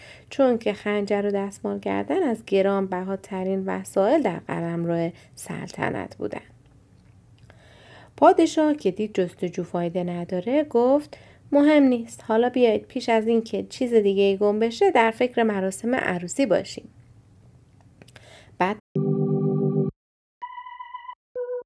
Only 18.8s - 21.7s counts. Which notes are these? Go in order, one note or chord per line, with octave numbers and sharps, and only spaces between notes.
D3 D#3 G3 B3 G4
B5
B4